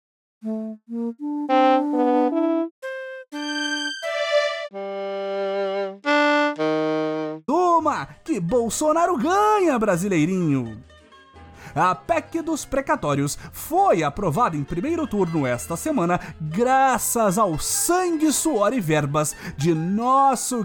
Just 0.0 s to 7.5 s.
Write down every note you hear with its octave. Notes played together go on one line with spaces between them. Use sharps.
A3
A#3
D4
C4 D4
B3
E4
C5
D4 G6
D5 E5
G3
D4
D#3